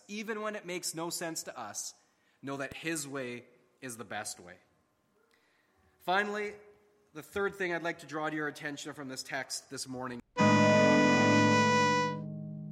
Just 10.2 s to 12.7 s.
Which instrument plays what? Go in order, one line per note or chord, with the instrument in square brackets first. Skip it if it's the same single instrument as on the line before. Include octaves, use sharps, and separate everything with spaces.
[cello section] A2 B3 D4 [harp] D#3 G#3 [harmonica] B4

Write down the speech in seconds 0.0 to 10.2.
even when it makes no sense to us. Know that His way is the best way. Finally, the third thing I'd like to draw to your attention from this text this morning